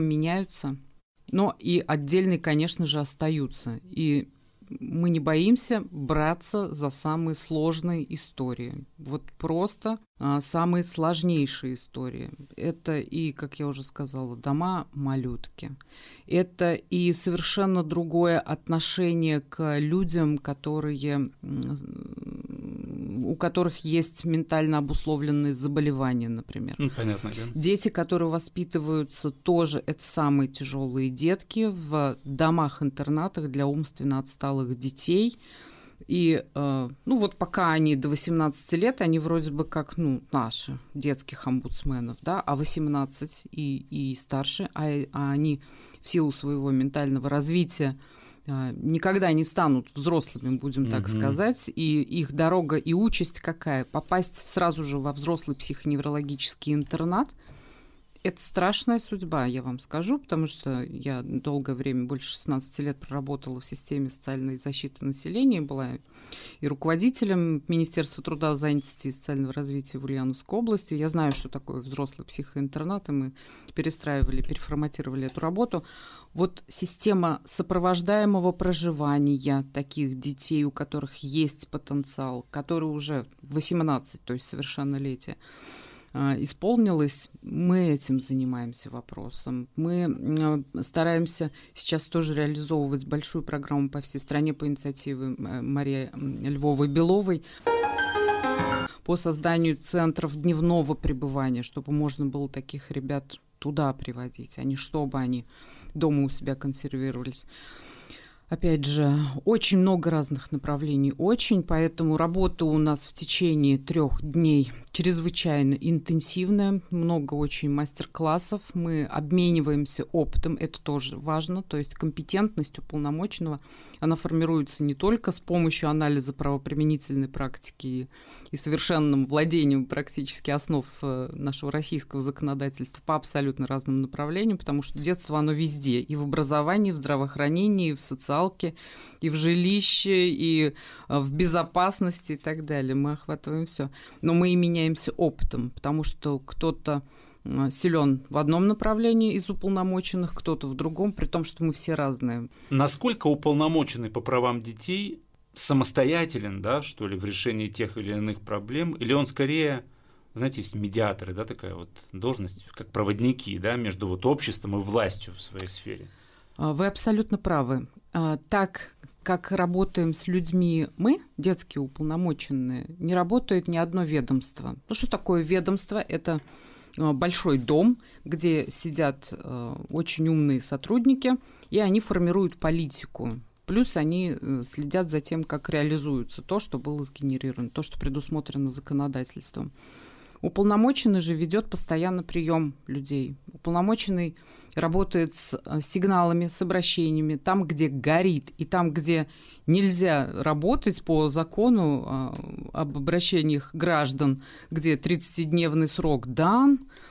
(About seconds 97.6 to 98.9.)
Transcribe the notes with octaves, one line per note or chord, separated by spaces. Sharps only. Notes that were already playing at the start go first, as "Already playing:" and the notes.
A#4
G#5
G6
G#4
G#5
C4
A1
F6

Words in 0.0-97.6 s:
меняются, но и отдельные, конечно же, остаются. И мы не боимся браться за самые сложные истории. Вот просто а, самые сложнейшие истории. Это и, как я уже сказала, дома малютки. Это и совершенно другое отношение к людям, которые, у которых есть ментально обусловленные заболевания, например. Ну, понятно, да. Дети, которые воспитываются, тоже это самые тяжелые детки в домах-интернатах для умственно отсталых детей– и, э, ну, вот пока они до 18 лет, они вроде бы как, ну, наши, детских омбудсменов, да, а 18 и, и старше, а, а они в силу своего ментального развития никогда не станут взрослыми, будем так угу. сказать, и их дорога и участь какая? Попасть сразу же во взрослый психоневрологический интернат– это страшная судьба, я вам скажу, потому что я долгое время, больше 16 лет проработала в системе социальной защиты населения, была и руководителем Министерства труда, занятости и социального развития в Ульяновской области. Я знаю, что такое взрослый психоинтернат, и мы перестраивали, переформатировали эту работу. Вот система сопровождаемого проживания таких детей, у которых есть потенциал, которые уже 18, то есть совершеннолетие, исполнилось, мы этим занимаемся вопросом. Мы а, стараемся сейчас тоже реализовывать большую программу по всей стране по инициативе э, Марии Львовой-Беловой